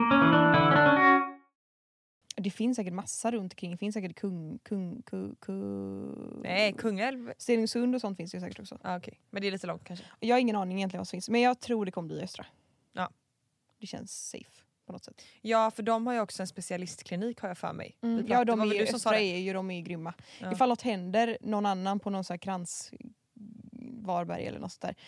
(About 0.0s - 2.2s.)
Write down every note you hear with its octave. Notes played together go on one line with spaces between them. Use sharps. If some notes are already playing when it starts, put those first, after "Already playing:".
Already playing: A#3
C#4
E3
D4
D3 E4
C#4
D4
C#4
F#4